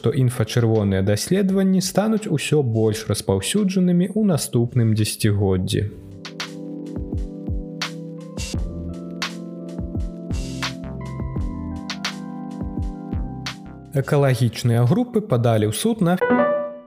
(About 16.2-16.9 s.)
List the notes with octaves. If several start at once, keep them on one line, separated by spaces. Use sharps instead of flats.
B4
B3
D5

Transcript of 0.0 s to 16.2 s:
што інфачырвоныя даследаванні стануць усё больш распаўсюджанымі ў наступным дзесяцігоддзі. Экалагічныя групы падалі ў суд на